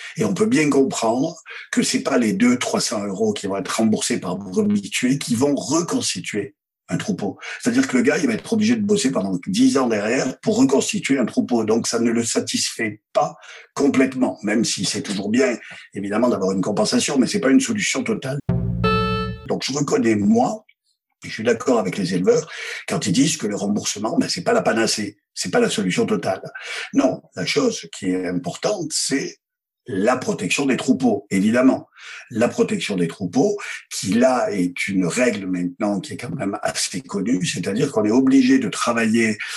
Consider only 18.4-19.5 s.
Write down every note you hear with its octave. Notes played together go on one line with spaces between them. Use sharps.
D1 A#1 C3 F3
F#3 A4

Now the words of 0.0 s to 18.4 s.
Et on peut bien comprendre que c'est pas les 200, 300 euros qui vont être remboursés par brebis tués qui vont reconstituer un troupeau. C'est-à-dire que le gars, il va être obligé de bosser pendant dix ans derrière pour reconstituer un troupeau. Donc, ça ne le satisfait pas complètement, même si c'est toujours bien, évidemment, d'avoir une compensation, mais c'est pas une solution totale.